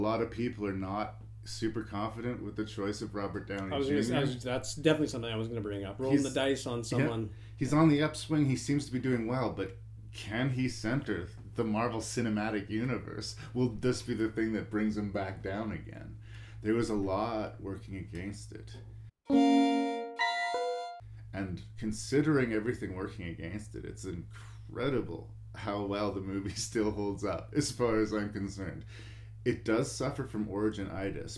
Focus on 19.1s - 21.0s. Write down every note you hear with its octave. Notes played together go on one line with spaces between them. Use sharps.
A#3 C#4 A#4 F5
F5 A#5 B5 B6
B4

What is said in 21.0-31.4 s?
And considering everything working against it, it's incredible how well the movie still holds up, as far as I'm concerned. It does suffer from origin-itis,